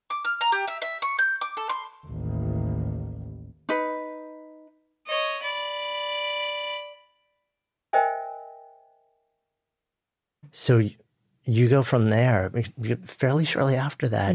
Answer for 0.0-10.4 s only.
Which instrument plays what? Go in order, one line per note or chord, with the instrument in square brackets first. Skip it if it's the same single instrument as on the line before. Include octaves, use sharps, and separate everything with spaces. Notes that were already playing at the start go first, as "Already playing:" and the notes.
[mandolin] D6
F6
A#5
G4
E5
E5
C#6
G6
D6
A4
C6
[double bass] A1 D#2
[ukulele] D#4 B4
[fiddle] C#5 D#5
D5 B5
[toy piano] A#4 C5 D#5 E5 G5 G#5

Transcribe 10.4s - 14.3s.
So you go from there fairly shortly after that.